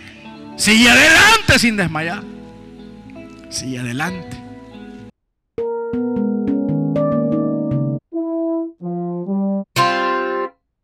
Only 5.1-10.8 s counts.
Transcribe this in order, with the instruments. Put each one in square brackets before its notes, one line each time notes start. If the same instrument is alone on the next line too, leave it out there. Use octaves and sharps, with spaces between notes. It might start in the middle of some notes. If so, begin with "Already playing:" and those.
[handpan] A#4
B3
G#3
C#4
D#3
D5
A#3
D#4
C#3
[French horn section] E4
F3
G3
[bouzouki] G3 C4 F4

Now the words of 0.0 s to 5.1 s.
Sigue adelante sin desmayar. Sigue adelante.